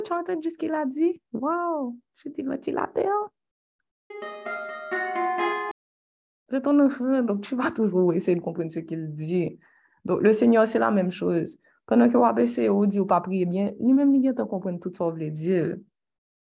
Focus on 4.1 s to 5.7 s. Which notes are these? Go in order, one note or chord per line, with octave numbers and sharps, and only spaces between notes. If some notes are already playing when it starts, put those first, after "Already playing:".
Already playing: G#4
D#5
D#5 F5
D#5
F4 F#4 F#5
F4
F4 G#4 G#5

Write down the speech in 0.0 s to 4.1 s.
tu as entendu ce qu'il a dit? Wow, je dis ventilateur.